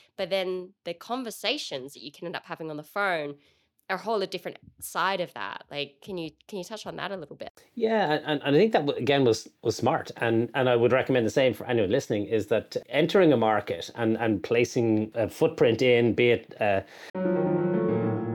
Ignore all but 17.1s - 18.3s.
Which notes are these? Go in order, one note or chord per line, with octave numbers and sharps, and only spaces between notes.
F#3
F3
D#3
F3
F#3
A3
A#2
A2
A#2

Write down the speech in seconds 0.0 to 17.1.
But then the conversations that you can end up having on the phone a whole a different side of that like can you can you touch on that a little bit? Yeah and, and i think that again was was smart. And and i would recommend the same for anyone listening is that entering a market and and placing a footprint in be it uh,